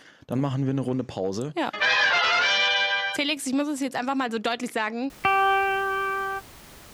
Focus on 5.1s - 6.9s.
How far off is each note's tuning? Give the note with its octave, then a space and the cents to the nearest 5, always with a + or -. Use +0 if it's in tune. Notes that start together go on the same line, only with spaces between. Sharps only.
G4 -10